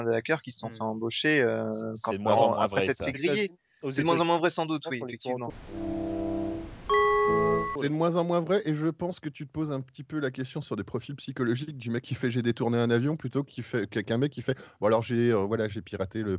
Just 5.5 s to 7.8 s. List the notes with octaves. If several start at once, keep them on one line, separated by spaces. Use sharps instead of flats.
G2 E4
G#4 C#6 B6
A2 E3